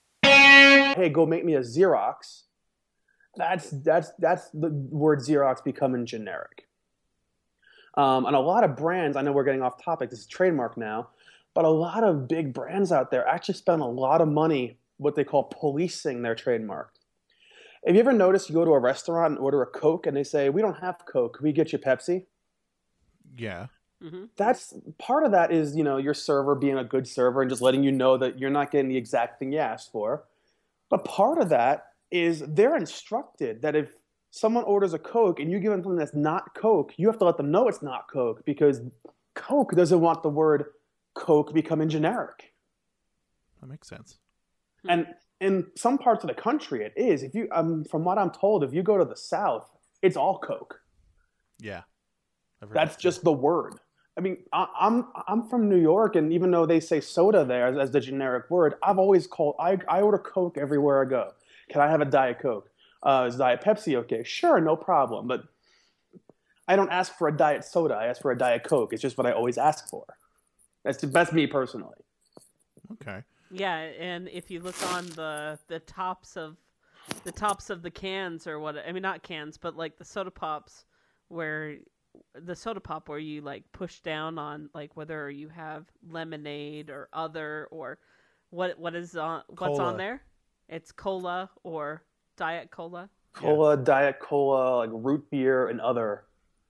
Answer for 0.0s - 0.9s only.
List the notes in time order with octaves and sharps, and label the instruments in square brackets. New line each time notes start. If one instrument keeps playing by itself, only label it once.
[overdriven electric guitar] C#4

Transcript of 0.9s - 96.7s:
hey, go make me a Xerox. That's, that's, that's the word Xerox becoming generic. Um, and a lot of brands, I know we're getting off topic, this is trademark now, but a lot of big brands out there actually spend a lot of money what they call policing their trademark. Have you ever noticed you go to a restaurant and order a Coke and they say, We don't have Coke, we get you Pepsi? Yeah. That's part of that is, you know, your server being a good server and just letting you know that you're not getting the exact thing you asked for. But part of that is they're instructed that if someone orders a Coke and you give them something that's not Coke, you have to let them know it's not Coke because Coke doesn't want the word Coke becoming generic. That makes sense. And in some parts of the country, it is. If you, um, from what I'm told, if you go to the South, it's all Coke. Yeah. I've That's that. just the word. I mean, I, I'm I'm from New York, and even though they say soda there as, as the generic word, I've always called. I I order Coke everywhere I go. Can I have a Diet Coke? Uh, is Diet Pepsi okay? Sure, no problem. But I don't ask for a Diet Soda. I ask for a Diet Coke. It's just what I always ask for. That's that's me personally. Okay. Yeah, and if you look on the the tops of the tops of the cans or what I mean not cans, but like the soda pops where the soda pop where you like push down on like whether you have lemonade or other or what what is on what's Cola. on there? It's cola or diet cola. Cola, Diet Cola, like root beer, and other.